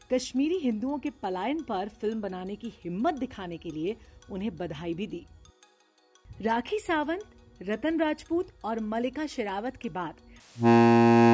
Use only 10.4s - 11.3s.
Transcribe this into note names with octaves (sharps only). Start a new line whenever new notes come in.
A#2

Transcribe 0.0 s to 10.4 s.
कश्मीरी हिंदुओं के पलायन पर फ़िल्म बनाने की हिम्मत दिखाने के लिए उन्हें बधाई भी दी। राखी सावंत रतन राजपूत और मलिका शेरावत के बाद